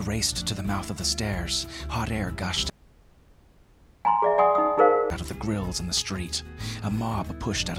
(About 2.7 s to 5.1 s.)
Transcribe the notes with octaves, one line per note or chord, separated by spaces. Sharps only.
G#5 A#5 C6
G#4 D5 E5
D5 F#5 G#5 C6 D#6
D#4 D#6
D#4 G#4 A#4 C5 F5